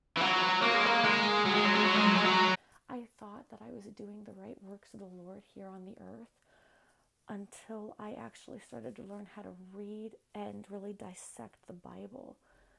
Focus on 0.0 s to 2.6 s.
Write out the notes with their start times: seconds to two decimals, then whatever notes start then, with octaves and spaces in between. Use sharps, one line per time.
0.17 E3
0.21 F#3
0.62 A#3
0.75 G#3
0.86 A#3
1.04 G#3
1.46 F#3
1.55 G#3
1.65 F#3
1.75 G#3
1.84 F#3
1.95 G#3
2.05 F#3
2.15 G#3
2.25 F#3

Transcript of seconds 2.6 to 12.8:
I thought that I was doing the right works of the Lord here on the earth until I actually started to learn how to read and really dissect the Bible.